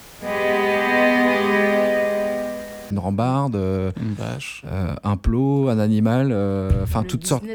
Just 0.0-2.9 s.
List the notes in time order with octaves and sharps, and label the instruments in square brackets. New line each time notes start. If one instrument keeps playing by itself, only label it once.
[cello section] G#3 B3 G4 D#5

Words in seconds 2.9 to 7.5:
une rambarde, euh, Une vache. euh, un plot, un animal, enfin toutes sortes.